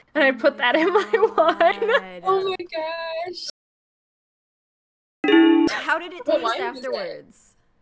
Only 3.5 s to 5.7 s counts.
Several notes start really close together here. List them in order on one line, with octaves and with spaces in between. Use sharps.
D4 G#4 E4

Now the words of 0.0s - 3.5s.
and I put that in my wine. Oh my gosh.